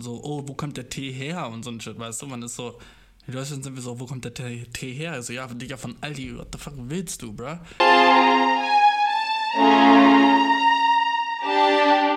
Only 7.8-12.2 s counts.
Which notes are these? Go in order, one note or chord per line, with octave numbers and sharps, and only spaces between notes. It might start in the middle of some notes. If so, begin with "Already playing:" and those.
Already playing: C4 F4 G#4 A5
A#5
G#5
A5
A3 C#4 F4 G#4 A#5
D4 G4 A5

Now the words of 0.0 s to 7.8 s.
So, oh, wo kommt der Tee her? Und so ein Shit, weißt du? Man ist so, in Deutschland sind wir so, wo kommt der Tee her? Also ja, Digga, von Aldi, what the fuck willst du, bruh?